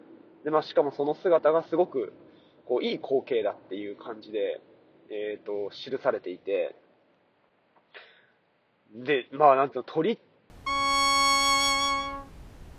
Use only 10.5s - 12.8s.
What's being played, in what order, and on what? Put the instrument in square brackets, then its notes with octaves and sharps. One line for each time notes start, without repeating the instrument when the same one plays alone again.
[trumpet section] C#4 C#6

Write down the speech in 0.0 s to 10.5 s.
で、まあしかもその姿がすごく、こう、いい光景だっていう感じで、えっ、と、記されていて、で、まあなんていうの、鳥っ